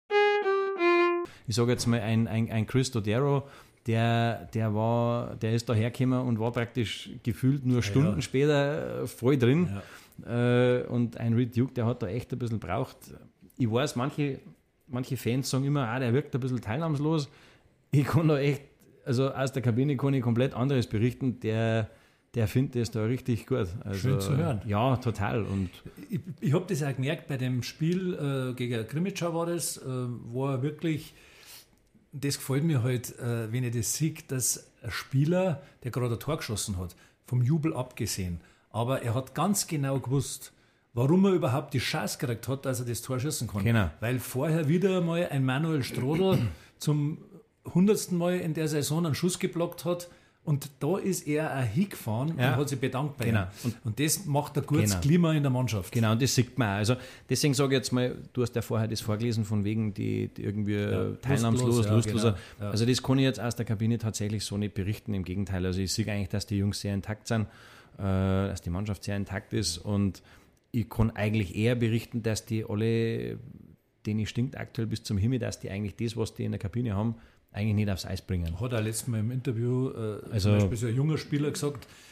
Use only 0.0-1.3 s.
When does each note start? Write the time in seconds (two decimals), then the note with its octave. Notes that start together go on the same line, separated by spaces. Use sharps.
0.11 G#4
0.44 G4
0.78 F4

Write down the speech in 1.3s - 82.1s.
Ich sage jetzt mal, ein, ein, ein Chris Dodero, der, der war, der ist da hergekommen und war praktisch gefühlt nur Stunden ja. später voll drin. Ja. Äh, und ein Reed Duke, der hat da echt ein bisschen braucht. Ich weiß, manche, manche Fans sagen immer, ah, der wirkt ein bisschen teilnahmslos. Ich kann da echt also aus der Kabine kann ich komplett anderes berichten. Der, der findet es da richtig gut. Also, Schön zu hören. Ja, total. Und ich, ich habe das auch gemerkt bei dem Spiel äh, gegen Grimmitschau war das, äh, wo er wirklich, das gefällt mir halt, äh, wenn ich das sehe, dass ein Spieler, der gerade ein Tor geschossen hat, vom Jubel abgesehen, aber er hat ganz genau gewusst, warum er überhaupt die Chance gekriegt hat, dass er das Tor schießen kann. Genau. Weil vorher wieder mal ein Manuel Strodel zum hundertsten Mal in der Saison einen Schuss geblockt hat. Und da ist er auch hingefahren ja. und hat sich bedankt bei genau. ihm. Und, und das macht ein gutes genau. Klima in der Mannschaft. Genau, und das sieht man auch. Also deswegen sage ich jetzt mal, du hast ja vorher das vorgelesen, von wegen die, die irgendwie ja, teilnahmslos, ja, lustloser. Genau. Also das kann ich jetzt aus der Kabine tatsächlich so nicht berichten. Im Gegenteil, also ich sehe eigentlich, dass die Jungs sehr intakt sind, äh, dass die Mannschaft sehr intakt ist und ich kann eigentlich eher berichten, dass die alle, denen stinkt aktuell bis zum Himmel, dass die eigentlich das, was die in der Kabine haben, eigentlich nicht aufs Eis bringen. Hat er letztes Mal im Interview, äh, also, zum Beispiel so ein junger Spieler gesagt,